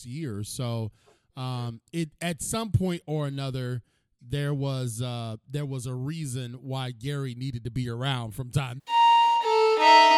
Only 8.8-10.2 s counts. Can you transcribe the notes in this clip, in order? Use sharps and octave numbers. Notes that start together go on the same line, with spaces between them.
A#5
A4
D#4 E5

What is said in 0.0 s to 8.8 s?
years. So um it at some point or another there was uh there was a reason why Gary needed to be around from time